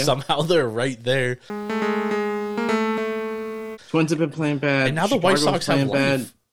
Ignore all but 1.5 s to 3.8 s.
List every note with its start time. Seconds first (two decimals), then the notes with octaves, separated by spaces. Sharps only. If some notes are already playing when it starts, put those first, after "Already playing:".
Already playing: G#3
1.70 A3
1.82 G#3
2.11 G#3
2.57 A#3
2.69 A3
2.98 A3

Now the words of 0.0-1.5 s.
somehow they're right there.